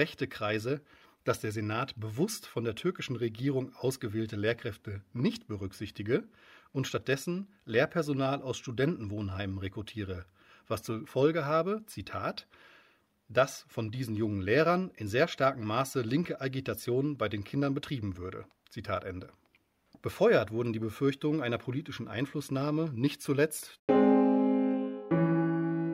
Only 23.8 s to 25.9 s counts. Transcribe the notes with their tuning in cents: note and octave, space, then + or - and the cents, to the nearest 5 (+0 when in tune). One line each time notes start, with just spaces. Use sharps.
G#3 +0 C4 +0 D5 +0
E3 +0 C#4 +0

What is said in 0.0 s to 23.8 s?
rechte Kreise dass der Senat bewusst von der türkischen Regierung ausgewählte Lehrkräfte nicht berücksichtige und stattdessen Lehrpersonal aus Studentenwohnheimen rekrutiere, was zur Folge habe, Zitat, dass von diesen jungen Lehrern in sehr starkem Maße linke Agitation bei den Kindern betrieben würde. Zitat Ende. Befeuert wurden die Befürchtungen einer politischen Einflussnahme nicht zuletzt